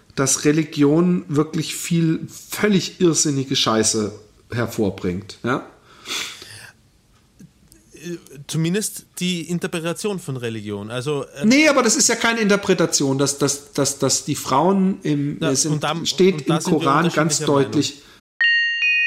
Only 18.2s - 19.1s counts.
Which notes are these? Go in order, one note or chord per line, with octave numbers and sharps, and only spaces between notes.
A#6 F7
D#7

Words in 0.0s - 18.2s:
dass Religion wirklich viel völlig irrsinnige Scheiße hervorbringt, ja? Zumindest die Interpretation von Religion. Also äh, Nee, aber das ist ja keine Interpretation, dass, dass, dass, dass die Frauen im Ja, es und da- steht und im Koran ganz deutlich.